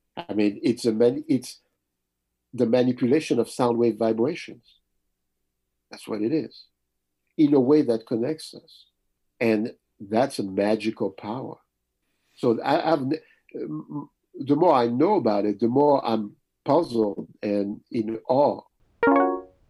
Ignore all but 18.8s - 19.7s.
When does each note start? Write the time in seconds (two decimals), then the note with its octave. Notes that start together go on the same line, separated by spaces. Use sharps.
19.03 A#4
19.07 C#4
19.11 F4
19.16 C#5
19.20 F#4